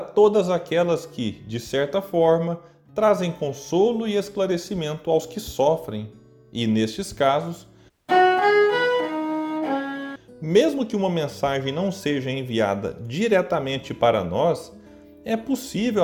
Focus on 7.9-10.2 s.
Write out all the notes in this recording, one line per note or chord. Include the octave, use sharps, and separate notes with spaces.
F#4
G#4
B4
D#4
C#4